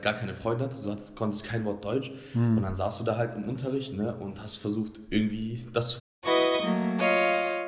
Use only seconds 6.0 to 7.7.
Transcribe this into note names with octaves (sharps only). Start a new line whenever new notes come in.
E4 F#4 B4 D#5 C#6 D#6
F#3 A3 A#3
F4 C#5 D#5 F5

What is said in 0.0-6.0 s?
gar keine Freunde hattest, du hattest, konntest kein Wort Deutsch hm. und dann saßt du da halt im Unterricht ne, und hast versucht irgendwie das zu